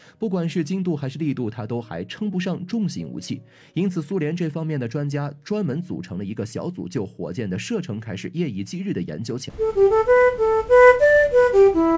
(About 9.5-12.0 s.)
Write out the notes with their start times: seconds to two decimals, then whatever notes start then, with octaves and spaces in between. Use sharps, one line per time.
9.59 A4
9.75 G4
9.90 A4
10.07 B4
10.38 A4
10.69 B4
11.00 D5
11.32 B4
11.53 G4
11.74 E4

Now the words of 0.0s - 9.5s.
不管是精度还是力度，它都还称不上重型武器。因此，苏联这方面的专家专门组成了一个小组，就火箭的射程开始夜以继日的研究起。